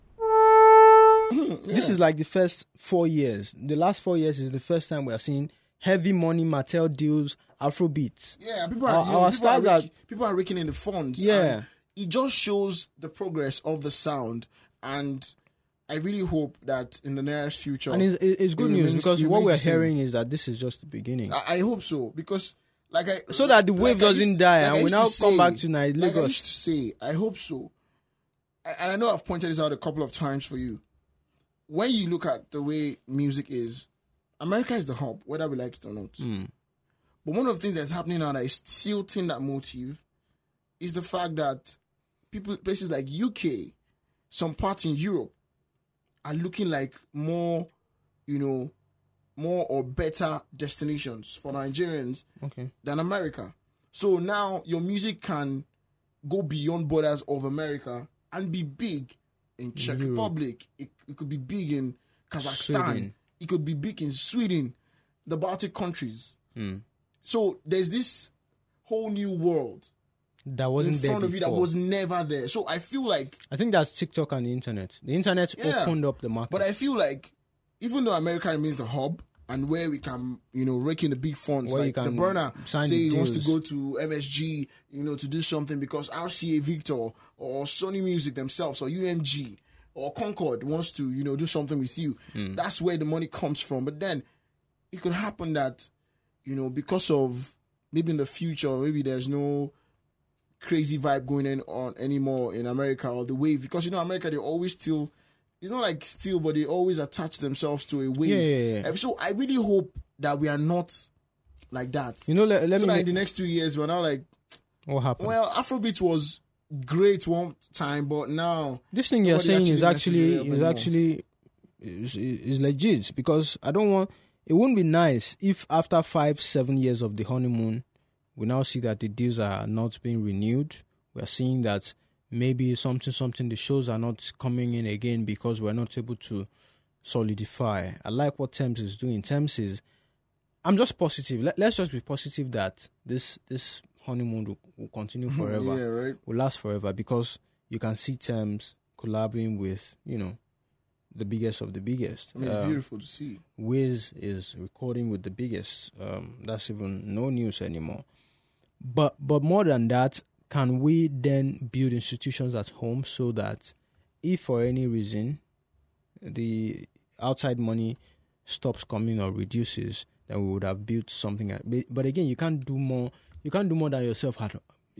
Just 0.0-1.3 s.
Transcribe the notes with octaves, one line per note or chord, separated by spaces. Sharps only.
A4